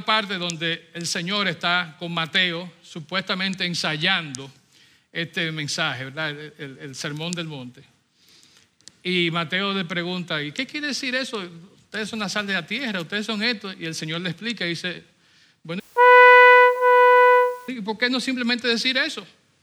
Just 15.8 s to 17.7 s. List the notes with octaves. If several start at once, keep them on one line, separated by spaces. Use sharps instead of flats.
B4
B4